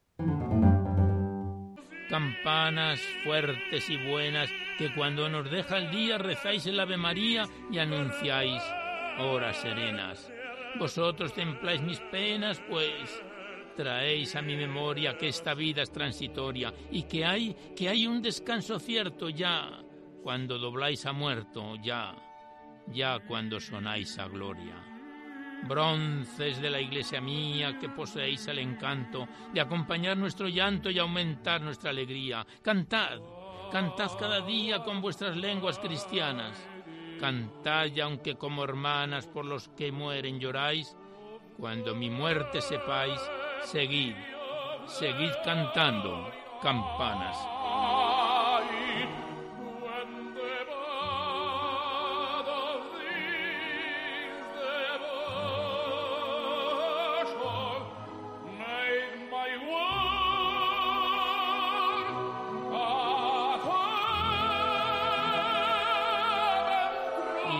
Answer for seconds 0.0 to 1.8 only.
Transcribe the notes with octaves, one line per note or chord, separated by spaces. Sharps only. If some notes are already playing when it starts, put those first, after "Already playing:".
E3
D3
B2
A2
G2
G2
G2
G2